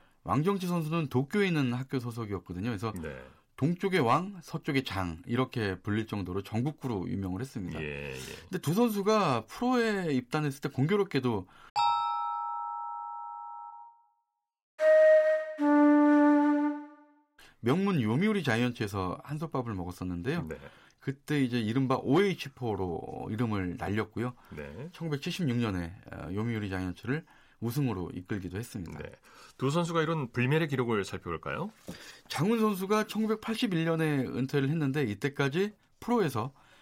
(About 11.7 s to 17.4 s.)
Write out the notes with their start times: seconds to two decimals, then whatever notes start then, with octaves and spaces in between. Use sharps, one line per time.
11.76 G#5 A#5 E6
14.80 D#5
15.59 D4